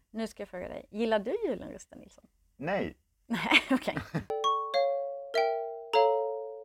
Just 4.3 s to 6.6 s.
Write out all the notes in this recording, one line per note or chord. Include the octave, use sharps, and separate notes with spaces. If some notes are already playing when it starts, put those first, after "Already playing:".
Already playing: A4 D5 G5
C#6
C#5 F5
A#4 E5 G5
A4 C#5 F5 A#5